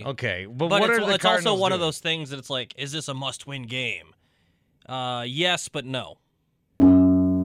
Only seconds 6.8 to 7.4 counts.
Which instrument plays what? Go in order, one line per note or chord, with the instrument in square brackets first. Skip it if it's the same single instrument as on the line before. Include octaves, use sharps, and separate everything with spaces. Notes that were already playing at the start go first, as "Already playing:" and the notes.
Already playing: [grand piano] F#2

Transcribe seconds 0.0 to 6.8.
Okay, but, But what it's, are the it's also Cardinals one of those things that it's like, is this a must-win game? Uh, yes, but no.